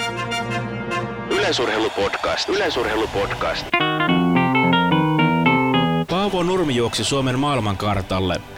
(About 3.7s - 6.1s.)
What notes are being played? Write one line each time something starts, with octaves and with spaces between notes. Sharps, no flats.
F4
D#3 F#4
F4
F2 F#4
C3 G4
A4
F2
A#4
D#3 B4
E2 A#4
C3 A4
E2 G#4